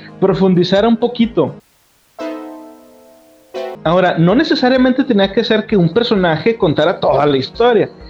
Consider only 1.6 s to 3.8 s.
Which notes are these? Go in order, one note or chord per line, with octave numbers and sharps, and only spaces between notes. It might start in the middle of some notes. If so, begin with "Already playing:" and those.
B3 D#4 A4 C5 E5
A3 C4 F#4 B4